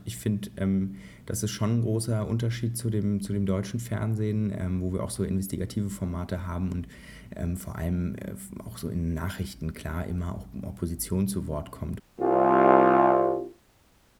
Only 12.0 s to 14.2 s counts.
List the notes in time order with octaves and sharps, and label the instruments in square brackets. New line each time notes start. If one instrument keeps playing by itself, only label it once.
[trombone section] C2 F4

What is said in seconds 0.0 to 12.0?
Ich finde, ähm, das ist schon ein großer Unterschied zu dem, zu dem deutschen Fernsehen, ähm, wo wir auch so investigative Formate haben und ähm, vor allem äh, auch so in Nachrichten klar immer auch Opposition zu Wort kommt